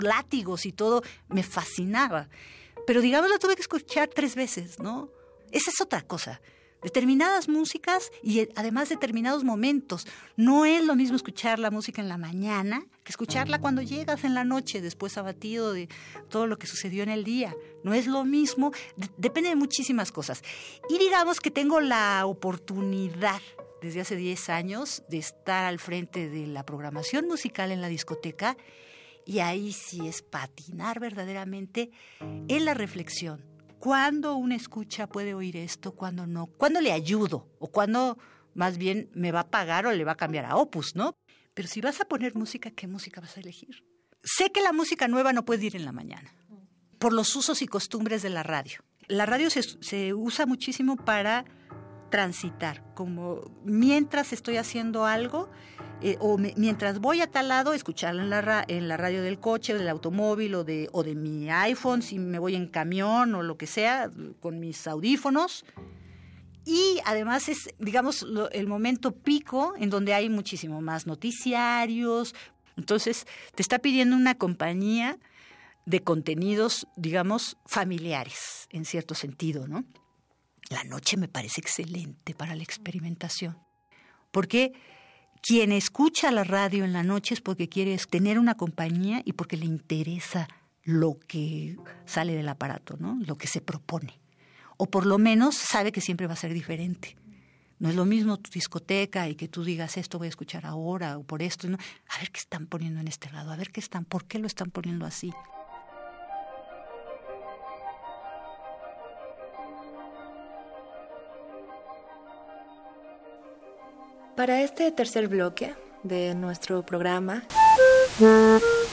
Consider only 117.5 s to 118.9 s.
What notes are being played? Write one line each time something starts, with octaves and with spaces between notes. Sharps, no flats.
A5
C5
A3
A#4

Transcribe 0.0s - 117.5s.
látigos y todo. Me fascinaba. Pero digamos la tuve que escuchar tres veces, ¿no? Esa es otra cosa. Determinadas músicas y además determinados momentos. No es lo mismo escuchar la música en la mañana que escucharla cuando llegas en la noche, después abatido de todo lo que sucedió en el día. No es lo mismo, depende de muchísimas cosas. Y digamos que tengo la oportunidad desde hace 10 años de estar al frente de la programación musical en la discoteca y ahí sí es patinar verdaderamente en la reflexión. ¿Cuándo una escucha puede oír esto? ¿Cuándo no? ¿Cuándo le ayudo? ¿O cuándo más bien me va a pagar o le va a cambiar a opus, no? Pero si vas a poner música, ¿qué música vas a elegir? Sé que la música nueva no puede ir en la mañana, por los usos y costumbres de la radio. La radio se, se usa muchísimo para transitar, como mientras estoy haciendo algo eh, o mientras voy a tal lado, escucharla en la, radio del coche, del automóvil o de, o de mi iPhone, si me voy en camión o lo que sea, con mis audífonos. Y además es, digamos, el momento pico en donde hay muchísimo más noticiarios. Entonces, te está pidiendo una compañía de contenidos, digamos, familiares, en cierto sentido, ¿no? La noche me parece excelente para la experimentación. Porque quien escucha la radio en la noche es porque quiere tener una compañía y porque le interesa lo que sale del aparato, ¿no? Lo que se propone. O por lo menos sabe que siempre va a ser diferente. No es lo mismo tu discoteca y que tú digas esto voy a escuchar ahora o por esto. ¿no? A ver qué están poniendo en este lado, a ver qué están, por qué lo están poniendo así. Para este tercer bloque de nuestro programa,